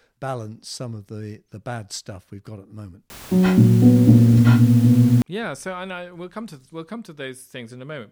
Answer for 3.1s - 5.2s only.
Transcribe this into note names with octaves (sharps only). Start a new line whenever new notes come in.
F#3
A#2
B3
A#2
B2
B2
B2